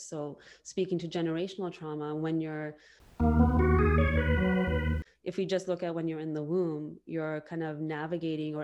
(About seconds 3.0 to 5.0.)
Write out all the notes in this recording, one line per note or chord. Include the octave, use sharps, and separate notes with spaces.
D#2 A#3
B3
D#2
F#4
D#2 G#4
C#5
D#2
B4
F#3
D#2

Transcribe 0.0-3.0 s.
So speaking to generational trauma, when you're